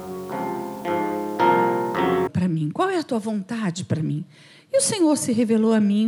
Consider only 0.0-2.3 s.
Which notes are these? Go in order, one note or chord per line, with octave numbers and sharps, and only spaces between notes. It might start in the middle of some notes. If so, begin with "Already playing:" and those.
Already playing: F#2 C#3 F#3
C#2 C3 F3
G#2 F3
C2 A#2 F3 A#4
F2 C#3 F#3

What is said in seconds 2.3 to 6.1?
para mim? Qual é a tua vontade para mim? E o Senhor se revelou a mim,